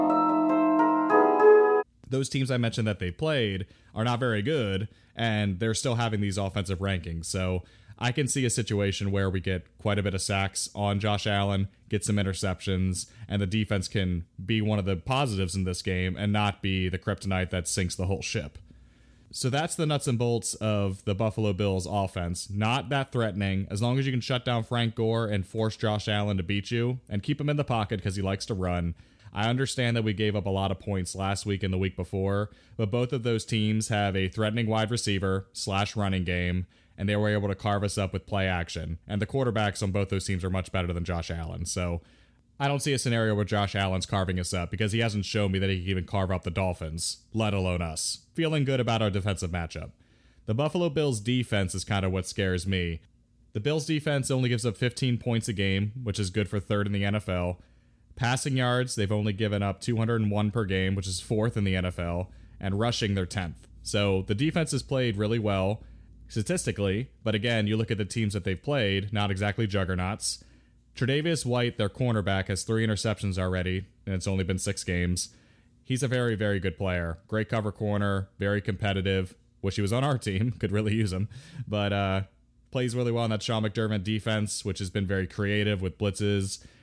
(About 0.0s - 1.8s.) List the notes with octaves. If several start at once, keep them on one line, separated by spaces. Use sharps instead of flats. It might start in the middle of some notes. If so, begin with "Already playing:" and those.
Already playing: F3 A3 C4 D#4
E5
E5
C5
A#4
G3 B3 E4 G#4
G#4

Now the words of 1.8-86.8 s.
Those teams I mentioned that they played are not very good, and they're still having these offensive rankings. So I can see a situation where we get quite a bit of sacks on Josh Allen, get some interceptions, and the defense can be one of the positives in this game and not be the kryptonite that sinks the whole ship. So that's the nuts and bolts of the Buffalo Bills offense. Not that threatening. As long as you can shut down Frank Gore and force Josh Allen to beat you and keep him in the pocket because he likes to run. I understand that we gave up a lot of points last week and the week before, but both of those teams have a threatening wide receiver slash running game, and they were able to carve us up with play action. And the quarterbacks on both those teams are much better than Josh Allen. So I don't see a scenario where Josh Allen's carving us up because he hasn't shown me that he can even carve up the Dolphins, let alone us. Feeling good about our defensive matchup. The Buffalo Bills defense is kind of what scares me. The Bills defense only gives up 15 points a game, which is good for third in the NFL. Passing yards, they've only given up 201 per game, which is fourth in the NFL, and rushing, they're 10th. So the defense has played really well statistically, but again, you look at the teams that they've played, not exactly juggernauts. Tre'Davious White, their cornerback, has three interceptions already, and it's only been six games. He's a very, very good player. Great cover corner, very competitive. Wish he was on our team. Could really use him. But uh, plays really well in that Sean McDermott defense, which has been very creative with blitzes.